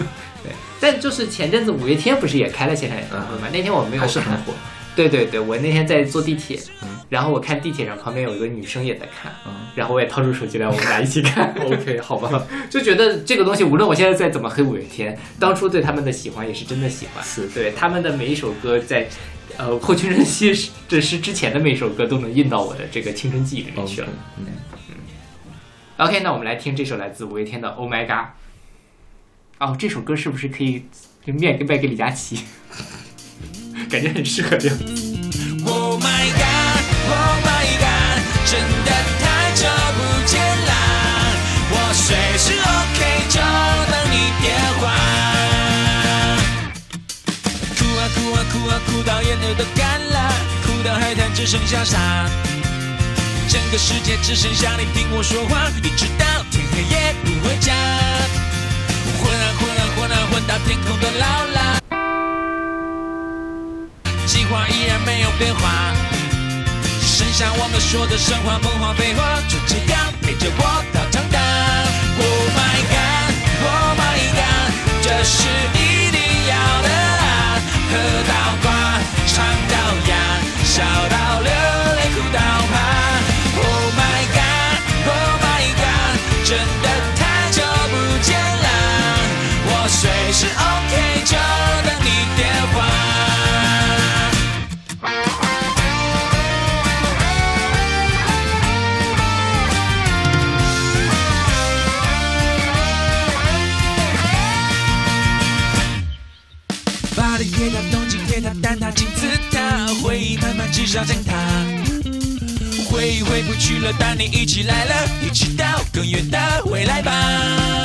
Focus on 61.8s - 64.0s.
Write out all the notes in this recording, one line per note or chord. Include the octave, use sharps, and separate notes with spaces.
E4 G4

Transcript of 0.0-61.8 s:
对。但就是前阵子五月天不是也开了现场演唱会吗？那天我没有看还是很火。对对对，我那天在坐地铁，嗯然后我看地铁上旁边有一个女生也在看，嗯然后我也掏出手机来，我们俩一起看。，OK，好吧， 就觉得这个东西，无论我现在再怎么黑五月天，当初对他们的喜欢也是真的喜欢。是对他们的每一首歌在，呃，《破青春期》这是之前的每一首歌都能印到我的这个青春记忆里面去了。嗯，OK，那我们来听这首来自五月天的《Oh My God》。哦，这首歌是不是可以就面给卖给李佳琦？感觉很适合这样。Oh my god, oh my god，真的太久 不见啦！我随时 OK，就等你电话。哭啊哭啊哭啊哭到眼泪都干了，哭到海滩只剩下沙。整个世界只剩下你听我说话，一直到天黑也不回家。混啊混啊混啊混到天空都老了，